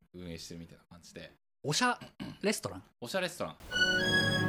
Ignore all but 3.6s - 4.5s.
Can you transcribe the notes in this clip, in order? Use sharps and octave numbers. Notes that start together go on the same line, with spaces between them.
A1 G#2 D#3 F#3 F#6
G#6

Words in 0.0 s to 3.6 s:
運営してるみたいな感じで、おしゃレストラン？おしゃレストラン。